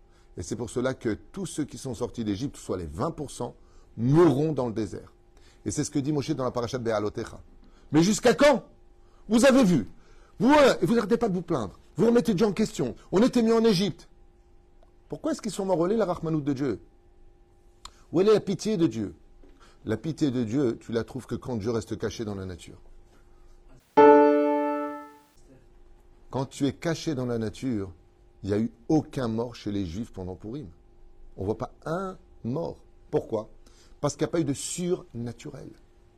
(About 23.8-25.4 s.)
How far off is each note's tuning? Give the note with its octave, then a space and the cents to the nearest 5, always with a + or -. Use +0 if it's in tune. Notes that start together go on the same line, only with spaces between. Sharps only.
D4 +0 A4 -10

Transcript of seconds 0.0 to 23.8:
Et c'est pour cela que tous ceux qui sont sortis d'Égypte, soit les 20%, mourront dans le désert. Et c'est ce que dit Moshe dans la parachat de Be'alotecha. Mais jusqu'à quand? Vous avez vu. Vous euh, vous n'arrêtez pas de vous plaindre. Vous remettez Dieu en question. On était mis en Égypte. Pourquoi est-ce qu'ils sont morts la rachmanout de Dieu? Où est la pitié de Dieu? La pitié de Dieu, tu la trouves que quand Dieu reste caché dans la nature.